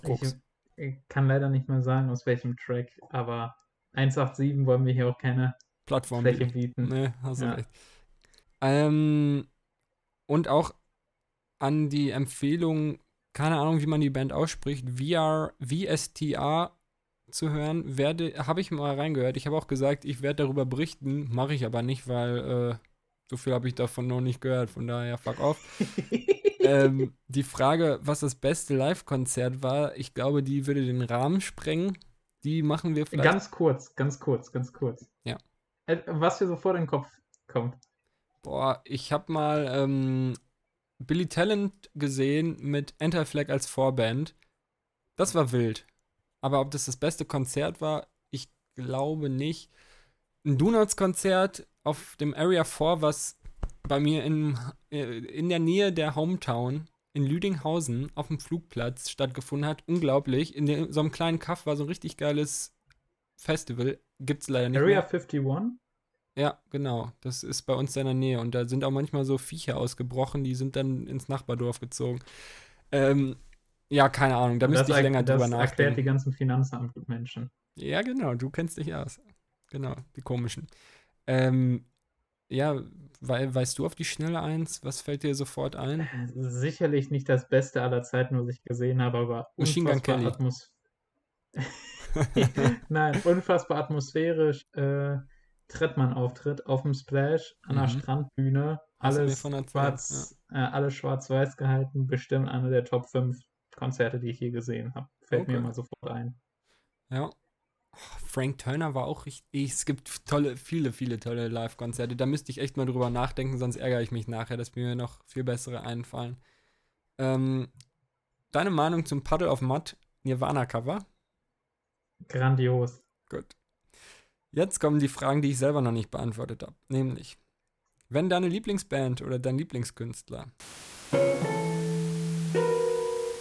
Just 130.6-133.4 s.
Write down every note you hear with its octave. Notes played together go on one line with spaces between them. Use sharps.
C#3 C4 F4 B4 C#5
E3 A4
F#4 A#4 B4